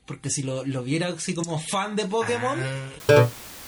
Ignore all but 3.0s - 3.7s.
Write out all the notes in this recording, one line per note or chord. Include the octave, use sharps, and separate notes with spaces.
D3
B2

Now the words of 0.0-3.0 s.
Porque si lo, lo viera así como fan de Pokémon, Ah.